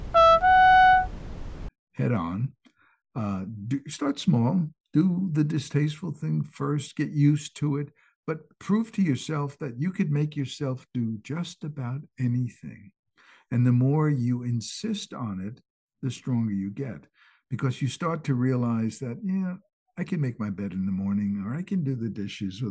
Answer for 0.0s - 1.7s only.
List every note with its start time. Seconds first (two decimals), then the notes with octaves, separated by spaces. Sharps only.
0.15 E5
0.43 F#5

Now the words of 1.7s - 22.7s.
head on. Uh, do, start small, do the distasteful thing first, get used to it, but prove to yourself that you could make yourself do just about anything. And the more you insist on it, the stronger you get because you start to realize that, yeah, I can make my bed in the morning, or I can do the dishes or